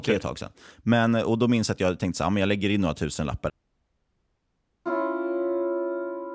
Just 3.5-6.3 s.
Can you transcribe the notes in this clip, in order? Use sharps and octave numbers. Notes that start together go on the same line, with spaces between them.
C#4 E4 F4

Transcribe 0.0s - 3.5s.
det är ett tag sedan. Men, och då minns jag att jag tänkte här, jag lägger in några tusen lappar